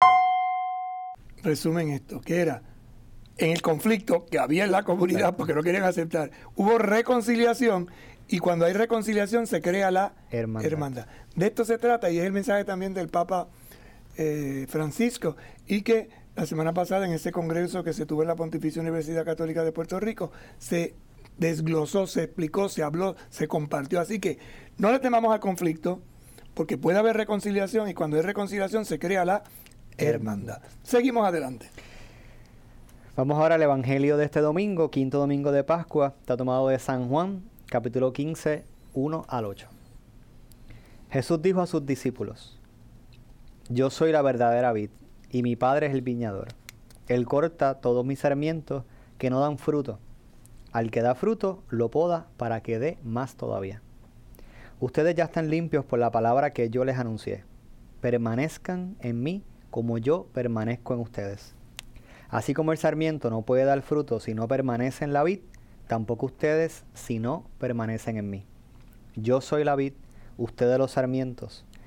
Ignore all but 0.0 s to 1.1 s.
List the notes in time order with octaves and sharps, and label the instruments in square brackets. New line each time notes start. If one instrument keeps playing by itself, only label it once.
[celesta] F#5 [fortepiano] C6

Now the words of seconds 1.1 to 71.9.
resumen esto, que era en el conflicto que había en la comunidad porque no querían aceptar, hubo reconciliación y cuando hay reconciliación se crea la Hermandad. hermandad. De esto se trata y es el mensaje también del Papa eh, Francisco y que la semana pasada en ese congreso que se tuvo en la Pontificia Universidad Católica de Puerto Rico se desglosó, se explicó, se habló, se compartió. Así que no le temamos al conflicto porque puede haber reconciliación y cuando hay reconciliación se crea la hermandad. Seguimos adelante. Vamos ahora al Evangelio de este domingo, quinto domingo de Pascua. Está tomado de San Juan, capítulo 15, 1 al 8. Jesús dijo a sus discípulos, Yo soy la verdadera vid, y mi Padre es el viñador. Él corta todos mis sarmientos que no dan fruto. Al que da fruto, lo poda para que dé más todavía. Ustedes ya están limpios por la palabra que yo les anuncié. Permanezcan en mí como yo permanezco en ustedes. Así como el sarmiento no puede dar fruto si no permanece en la vid, tampoco ustedes si no permanecen en mí. Yo soy la vid, ustedes los sarmientos.